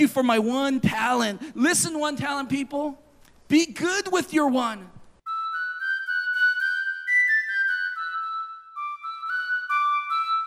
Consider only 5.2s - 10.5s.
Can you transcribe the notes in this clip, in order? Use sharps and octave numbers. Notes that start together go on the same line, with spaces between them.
E6
F#6
G6
F#6
F#6
G6
B6
A6
G6
F#6
E6
E6
D6
E6
E6
F#6
D6
E6